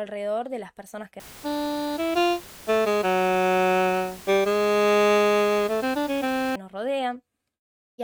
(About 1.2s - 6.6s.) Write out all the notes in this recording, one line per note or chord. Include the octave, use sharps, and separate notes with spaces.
D4
E4
F4
A3
G#3
F#3
G3
G#3
A3
C4
D4
C#4
C4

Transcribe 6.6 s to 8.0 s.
nos rodean, y